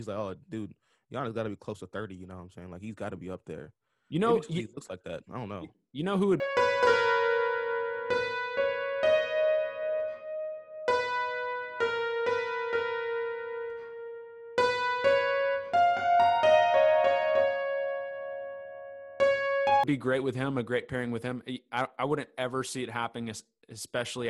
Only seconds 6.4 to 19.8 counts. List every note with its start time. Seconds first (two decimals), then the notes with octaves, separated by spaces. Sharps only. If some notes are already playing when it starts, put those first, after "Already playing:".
Already playing: C#5
6.57 B4
6.83 B4
6.87 A#4
8.10 B4
8.57 C#5
9.03 D#5
10.88 B4
11.80 A#4
12.26 B4
12.73 A#4
14.58 B4
15.04 C#5
15.73 F5
15.97 F#5
16.20 A#5
16.43 D#5
16.74 C#5
17.04 C#5
17.35 C#5
19.20 C#5
19.67 G#5